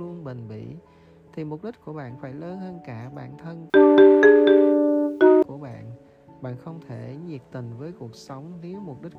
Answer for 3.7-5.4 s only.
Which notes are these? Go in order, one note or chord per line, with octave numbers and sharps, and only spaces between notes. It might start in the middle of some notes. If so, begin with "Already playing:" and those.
D4 G4
G4
G#4
G4
D#4 F#4